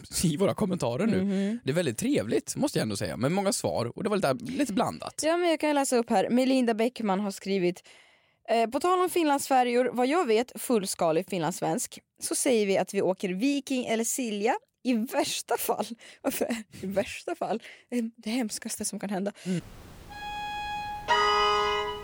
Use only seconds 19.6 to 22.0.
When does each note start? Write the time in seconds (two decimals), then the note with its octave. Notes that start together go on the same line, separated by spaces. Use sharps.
20.11 G#5
21.09 G#3 G#4 D#5 B5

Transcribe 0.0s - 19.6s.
i våra kommentarer nu. Mhm. Det är väldigt trevligt måste jag ändå säga, med många svar och det var lite, lite blandat. Ja men jag kan läsa upp här. Melinda Bäckman har skrivit eh, På tal om Finlandsfärjor, vad jag vet fullskalig finlandssvensk, så säger vi att vi åker Viking eller Silja i värsta fall, i värsta fall, eh, det hemskaste som kan hända,